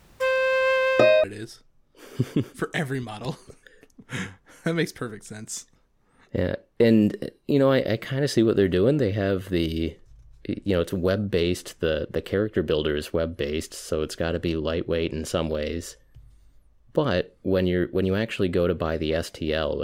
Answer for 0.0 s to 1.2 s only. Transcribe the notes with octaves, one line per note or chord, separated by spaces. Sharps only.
C5
D#5